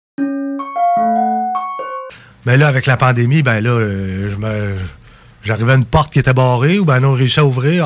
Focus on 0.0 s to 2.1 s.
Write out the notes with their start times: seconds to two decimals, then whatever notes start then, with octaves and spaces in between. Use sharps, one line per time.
0.18 C#4
0.59 C#6
0.76 F5
0.97 A3
1.16 F#5
1.55 C#6
1.79 C5